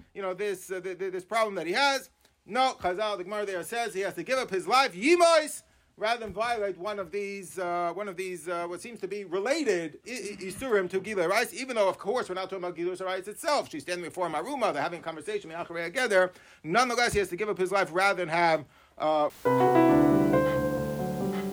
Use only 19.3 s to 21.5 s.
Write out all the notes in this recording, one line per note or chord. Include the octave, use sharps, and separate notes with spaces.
C3 B4
F#4
C3
E4
D2 D4
G3
D2 C5
D2
D2
F#3
G3